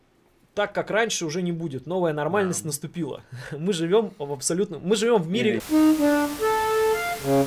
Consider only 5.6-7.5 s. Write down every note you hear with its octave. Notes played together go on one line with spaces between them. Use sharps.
D#4
D4
A4
F5
C#3